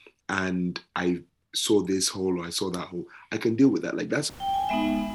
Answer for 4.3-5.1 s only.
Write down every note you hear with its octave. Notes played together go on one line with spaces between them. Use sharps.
G5
G#5
G#3 B3 D#4 E5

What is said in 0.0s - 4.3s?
and I saw this hole or I saw that hole. I can deal with that. Like that's